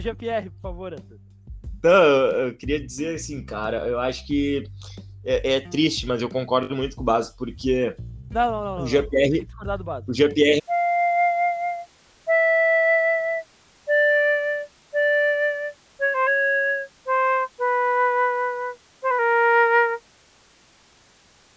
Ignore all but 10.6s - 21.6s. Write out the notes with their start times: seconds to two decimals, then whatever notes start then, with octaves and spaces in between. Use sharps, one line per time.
10.68 F5
12.27 E5
13.87 D5
14.93 D5
15.99 C#5
16.14 C5
16.26 C#5
17.06 C5
17.58 B4
19.02 C5
19.10 B4
19.18 A#4